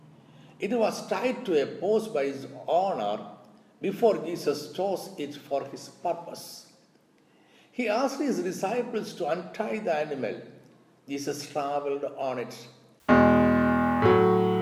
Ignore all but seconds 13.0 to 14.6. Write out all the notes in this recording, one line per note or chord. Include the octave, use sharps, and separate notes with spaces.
E2 B2 G#3
A2 F#3